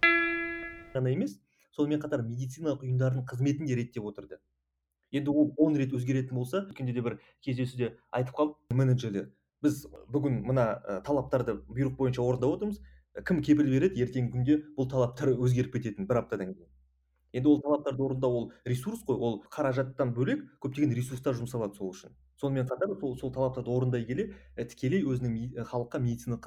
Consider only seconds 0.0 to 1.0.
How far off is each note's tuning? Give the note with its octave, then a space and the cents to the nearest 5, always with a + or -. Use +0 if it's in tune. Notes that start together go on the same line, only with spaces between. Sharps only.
E4 +35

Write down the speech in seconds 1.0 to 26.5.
ғана емес сонымен қатар медициналық ұйымдардың қызметін де реттеп отырды. Енді ол он рет өзгеретін болса өткенде де бір кездесуде айтып қалды менеджерлер біз бүгін мына талаптарды бұйрық бойынша орындап отырмыз. Кім кепіл береді? Ертеңгі күнде бұл талаптар өзгеріп кететін бір аптадан кейін енді ол талаптарды орындау ол ресурс қой ол қаражаттан бөлек көптеген ресурстар жұмсалады сол үшін. Сонымен қатар сол, сол талаптарды орындай келе ә, тікелей өзінің халыққа медициналық